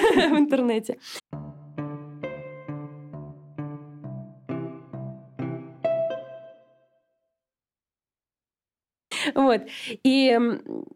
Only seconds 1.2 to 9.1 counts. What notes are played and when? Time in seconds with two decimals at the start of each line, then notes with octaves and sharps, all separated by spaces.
1.33 D2
1.78 D3
2.23 D2 C5
2.68 D3
3.13 D2
3.58 D3
4.04 C2
4.49 C3 E3
4.93 C2
5.39 C3 E3
5.84 C2 E5
6.10 C5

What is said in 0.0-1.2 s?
в интернете.